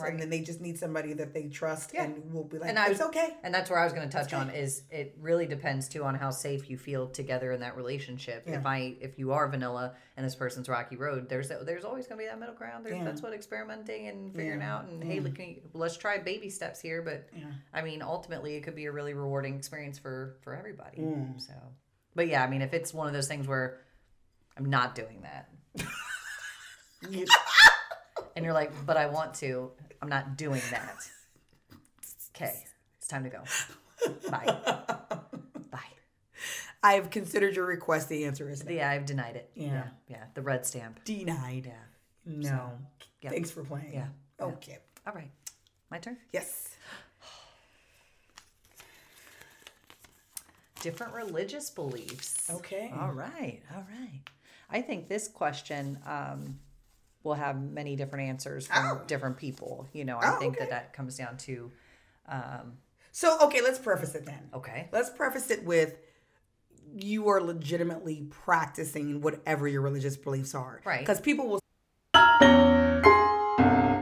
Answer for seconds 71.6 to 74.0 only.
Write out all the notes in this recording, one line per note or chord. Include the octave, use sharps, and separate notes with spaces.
A#5 E6 F6 G#6 F#7
E2 C#4 C#5 A#6 G7
G#4 C6 C7
G1 C2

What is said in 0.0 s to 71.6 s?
Right. and then they just need somebody that they trust Yeah. and will be like, and I, "It's okay." And that's where I was going to touch on is it really depends too on how safe you feel together in that relationship. If I if you are vanilla and this person's rocky road, there's there's always going to be that middle ground. There's, Yeah. That's what experimenting and figuring Yeah. out and hey, look, you- let's try baby steps here. But I mean, ultimately, it could be a really rewarding experience for for everybody. Mm. So, but yeah, I mean, if it's one of those things where I'm not doing that. and you're like, but I want to. I'm not doing that. Okay, it's time to go. Bye. Bye. I've considered your request. The answer is no. Yeah, I've denied it. Yeah. yeah, yeah. The red stamp. denied. Yeah. No. yeah. Thanks for playing. Yeah. Okay. All right, my turn. Yes. Different religious beliefs. Okay. All right. All right. I think this question um, will have many different answers from Oh. different people. You know, I Oh, think okay. that that comes down to, um, So okay, let's preface it then. okay. Let's preface it with you are legitimately practicing whatever your religious beliefs are. Right. Because people will